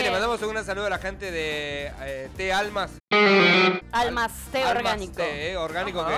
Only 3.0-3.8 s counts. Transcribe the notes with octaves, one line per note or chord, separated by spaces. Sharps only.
G#3
G3
F3
F#3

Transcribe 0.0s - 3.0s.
Che, le mandamos un gran saludo a la gente de eh, Té Almas.